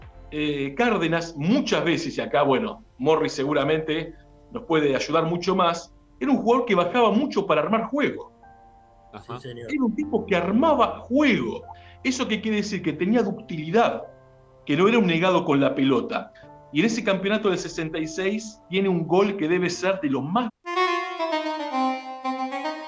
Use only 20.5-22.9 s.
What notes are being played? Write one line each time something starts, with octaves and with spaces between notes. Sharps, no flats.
F4
F#4
F4
E4
D#4
D#4
D4
C4
C4
C4
C#4
D#4